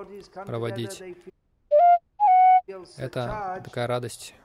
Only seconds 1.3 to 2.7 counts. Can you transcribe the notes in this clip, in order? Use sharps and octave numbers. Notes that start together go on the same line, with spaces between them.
D5
F5
G#5
F#5